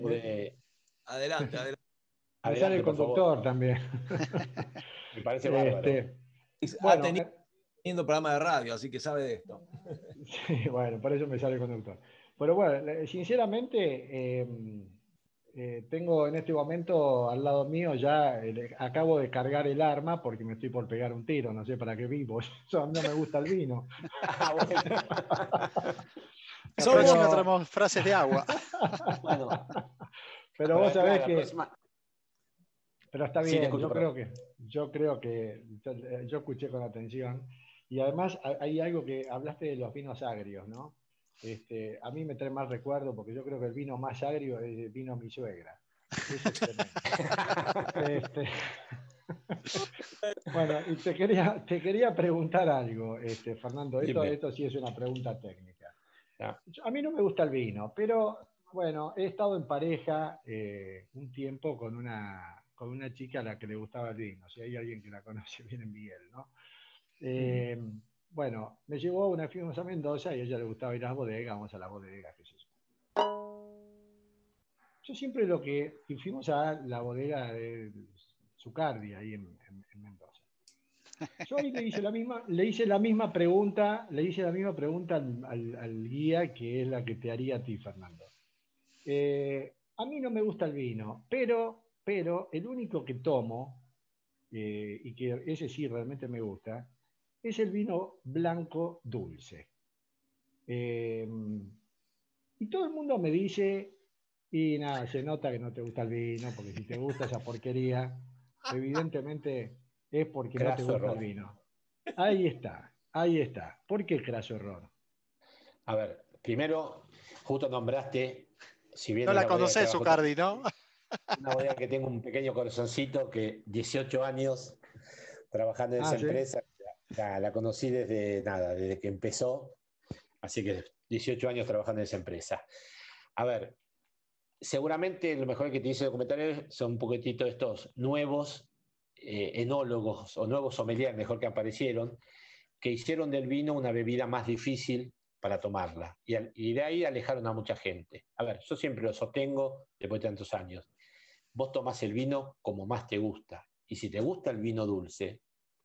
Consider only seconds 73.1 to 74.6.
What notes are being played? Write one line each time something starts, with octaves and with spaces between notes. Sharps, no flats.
G#3 A#5 B5